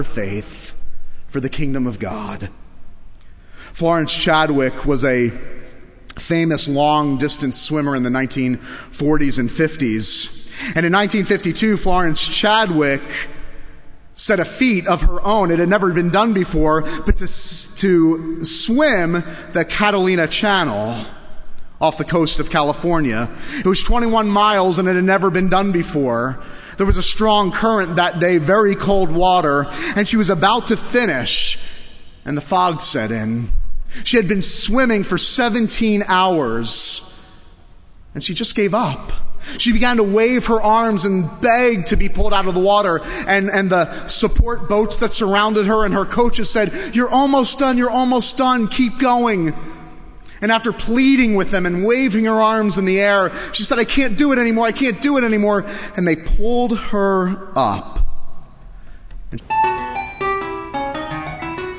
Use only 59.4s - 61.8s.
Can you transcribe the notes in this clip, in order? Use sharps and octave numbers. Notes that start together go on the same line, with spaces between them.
A5
F#4
B3
G5
G4
E4
C#4
D#4
D#3
F#5
E4
F#4